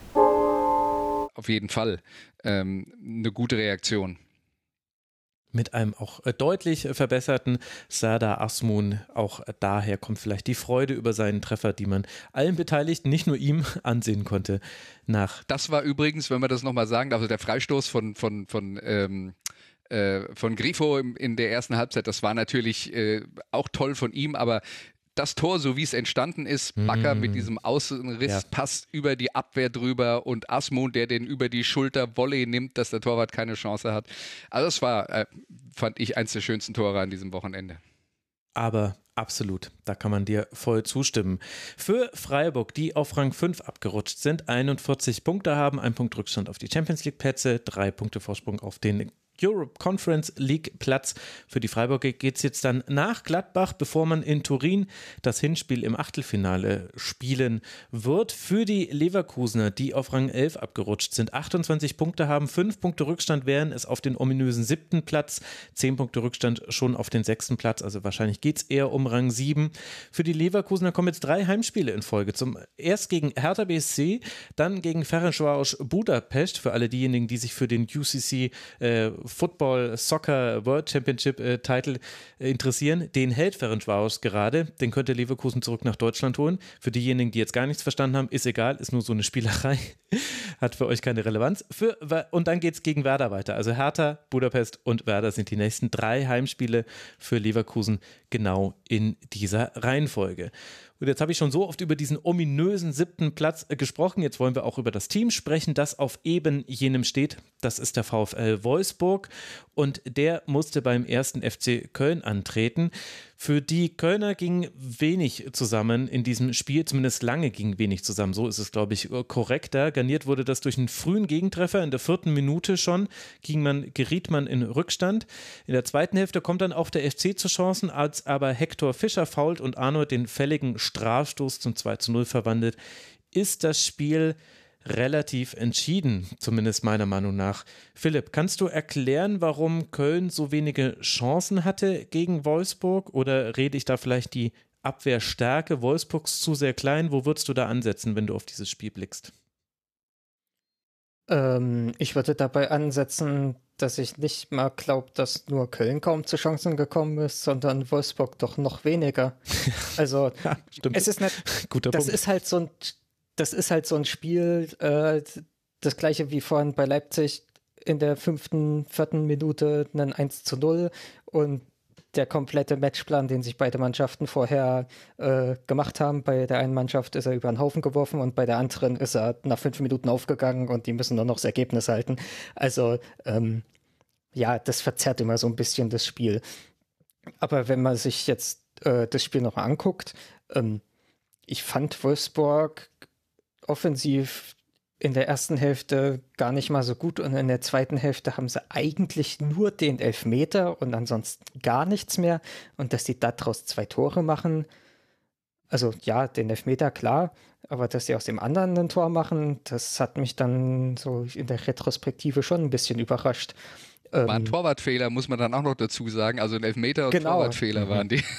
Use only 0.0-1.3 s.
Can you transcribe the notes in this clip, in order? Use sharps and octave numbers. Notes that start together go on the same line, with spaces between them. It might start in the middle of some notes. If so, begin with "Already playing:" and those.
D4 G#4 C5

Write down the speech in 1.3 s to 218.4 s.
auf jeden Fall ähm, eine gute Reaktion. Mit einem auch äh, deutlich verbesserten Sardar Asmun. Auch daher kommt vielleicht die Freude über seinen Treffer, die man allen Beteiligten, nicht nur ihm, ansehen konnte. Nach das war übrigens, wenn man das nochmal sagen darf, also der Freistoß von, von, von ähm, äh, von Grifo in der ersten Halbzeit, das war natürlich äh, auch toll von ihm, aber das Tor, so wie es entstanden ist, Bakker mit mm. diesem Außenriss ja. passt über die Abwehr drüber und Asmund, der den über die Schulter Volley nimmt, dass der Torwart keine Chance hat. Also das war, äh, fand ich, eins der schönsten Tore an diesem Wochenende. Aber absolut, da kann man dir voll zustimmen. Für Freiburg, die auf Rang 5 abgerutscht sind, 41 Punkte haben, ein Punkt Rückstand auf die Champions League Plätze, drei Punkte Vorsprung auf den Europe Conference League Platz. Für die Freiburger geht es jetzt dann nach Gladbach, bevor man in Turin das Hinspiel im Achtelfinale spielen wird. Für die Leverkusener, die auf Rang 11 abgerutscht sind, 28 Punkte haben, 5 Punkte Rückstand wären es auf den ominösen siebten Platz, 10 Punkte Rückstand schon auf den sechsten Platz, also wahrscheinlich geht es eher um Rang 7. Für die Leverkusener kommen jetzt drei Heimspiele in Folge. Zum erst gegen Hertha BSC, dann gegen Ferencvaros Budapest, für alle diejenigen, die sich für den UCC äh, Football Soccer World Championship äh, Title interessieren, den hält Ferencvaros gerade. Den könnte Leverkusen zurück nach Deutschland holen. Für diejenigen, die jetzt gar nichts verstanden haben, ist egal, ist nur so eine Spielerei. Hat für euch keine Relevanz. Für, und dann geht es gegen Werder weiter. Also Hertha, Budapest und Werder sind die nächsten drei Heimspiele für Leverkusen genau in dieser Reihenfolge. Und jetzt habe ich schon so oft über diesen ominösen siebten Platz äh, gesprochen. Jetzt wollen wir auch über das Team sprechen, das auf eben jenem steht. Das ist der VfL Wolfsburg und der musste beim ersten FC Köln antreten. Für die Kölner ging wenig zusammen in diesem Spiel, zumindest lange ging wenig zusammen. So ist es, glaube ich, korrekter. Garniert wurde das durch einen frühen Gegentreffer. In der vierten Minute schon ging man, geriet man in Rückstand. In der zweiten Hälfte kommt dann auch der FC zu Chancen, als aber Hector Fischer fault und Arnold den fälligen Strafstoß zum 2 zu 0 verwandelt, ist das Spiel relativ entschieden, zumindest meiner Meinung nach. Philipp, kannst du erklären, warum Köln so wenige Chancen hatte gegen Wolfsburg oder rede ich da vielleicht die Abwehrstärke Wolfsburgs zu sehr klein? Wo würdest du da ansetzen, wenn du auf dieses Spiel blickst? Ähm, ich würde dabei ansetzen, dass ich nicht mal glaube, dass nur Köln kaum zu Chancen gekommen ist, sondern Wolfsburg doch noch weniger. Also ja, es ist nicht, Guter das Punkt. ist halt so ein das ist halt so ein Spiel, äh, das gleiche wie vorhin bei Leipzig in der fünften, vierten Minute ein 1 zu 0 und der komplette Matchplan, den sich beide Mannschaften vorher äh, gemacht haben. Bei der einen Mannschaft ist er über den Haufen geworfen und bei der anderen ist er nach fünf Minuten aufgegangen und die müssen nur noch das Ergebnis halten. Also ähm, ja, das verzerrt immer so ein bisschen das Spiel. Aber wenn man sich jetzt äh, das Spiel noch anguckt, ähm, ich fand Wolfsburg offensiv in der ersten Hälfte gar nicht mal so gut und in der zweiten Hälfte haben sie eigentlich nur den Elfmeter und ansonsten gar nichts mehr und dass die daraus zwei Tore machen, Also ja, den Elfmeter klar, aber dass sie aus dem anderen ein Tor machen, das hat mich dann so in der Retrospektive schon ein bisschen überrascht. War ein ähm, Torwartfehler, muss man dann auch noch dazu sagen. Also ein Elfmeter und genau. Torwartfehler waren die,